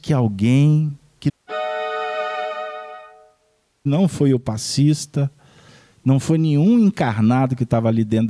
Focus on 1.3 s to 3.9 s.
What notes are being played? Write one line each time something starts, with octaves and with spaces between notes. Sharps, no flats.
A4 D#5 F#5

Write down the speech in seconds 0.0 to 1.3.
que alguém que